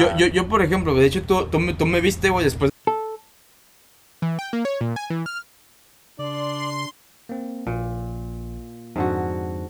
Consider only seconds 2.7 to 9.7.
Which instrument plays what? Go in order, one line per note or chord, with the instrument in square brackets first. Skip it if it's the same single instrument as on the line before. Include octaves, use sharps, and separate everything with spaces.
[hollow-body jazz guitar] A4
[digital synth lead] E3
G5
A#3
C#5
A#2
G#5
E3
F6
[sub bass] C#3 [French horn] D4 [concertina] D5 [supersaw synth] C6
[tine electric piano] A#3 C4
[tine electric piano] A#1 [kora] A#2
[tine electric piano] F2 [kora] G#2 D3 F#4